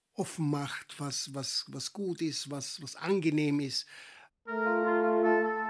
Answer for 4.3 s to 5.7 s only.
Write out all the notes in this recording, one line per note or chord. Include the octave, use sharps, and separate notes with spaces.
A3 A#4
F4
F4
F4
A4
A4